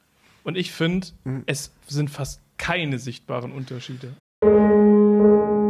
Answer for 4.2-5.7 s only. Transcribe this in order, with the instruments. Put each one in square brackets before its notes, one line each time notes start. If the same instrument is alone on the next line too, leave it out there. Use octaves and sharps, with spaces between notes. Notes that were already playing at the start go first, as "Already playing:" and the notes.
[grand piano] G#3
G#3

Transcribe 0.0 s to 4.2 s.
und ich finde, mhm. es sind fast keine sichtbaren Unterschiede.